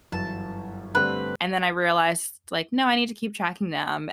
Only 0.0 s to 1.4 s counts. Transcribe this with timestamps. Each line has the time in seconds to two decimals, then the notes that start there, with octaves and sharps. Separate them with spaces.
0.12 G1 F#2 E3 A5
0.94 G2 D3 A3 C4 G4 B4